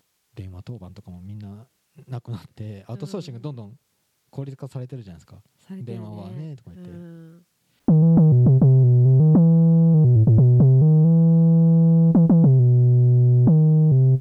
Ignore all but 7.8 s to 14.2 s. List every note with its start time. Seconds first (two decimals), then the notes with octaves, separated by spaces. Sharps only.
7.88 D#3
8.02 E3
8.17 D#3
8.32 B2
8.46 C3
8.62 C3
8.83 B2
9.05 C3
9.20 D#3
9.35 E3
9.94 D#3
10.04 B2
10.16 A2
10.27 A2
10.38 B2
10.60 C3
10.82 D#3
11.04 E3
12.15 E3
12.30 E3
12.44 C3
12.59 B2
13.47 D#3
13.92 C3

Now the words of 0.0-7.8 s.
電話当番とかもみんななくなってアウトソーシングどんどん効率化されてるじゃないですか、電話はねとか言って。うん。